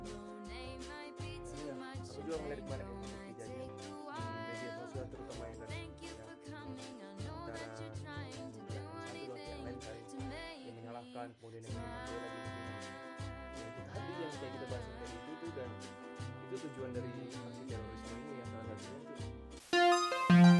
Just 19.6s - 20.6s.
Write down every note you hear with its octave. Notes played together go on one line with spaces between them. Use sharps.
F4
D#6
C5
F3
G5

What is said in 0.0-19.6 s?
Ini Iya, aku juga ngeliat kemarin yang menyalahkan kemudian yang gitu ya itu tadi yang kayak kita bahas yang tadi itu tuh dan itu tujuan dari aksi terorisme ini ya salah satunya untuk